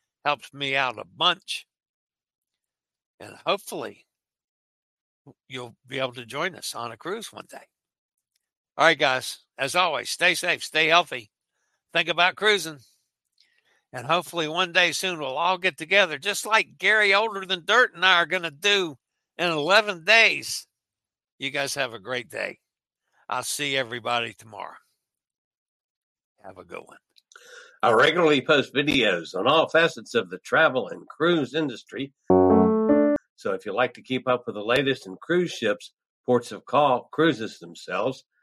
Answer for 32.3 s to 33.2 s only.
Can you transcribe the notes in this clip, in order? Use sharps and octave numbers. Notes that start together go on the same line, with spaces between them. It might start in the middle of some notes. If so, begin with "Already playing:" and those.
Already playing: F#2 F#3
A3
D4